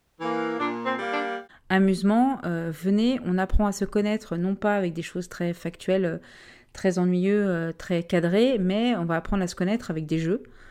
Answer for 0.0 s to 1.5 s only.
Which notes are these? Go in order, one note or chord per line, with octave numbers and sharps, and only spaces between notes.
E3 A#3
A#2 D4
C4
G3 A#3
D4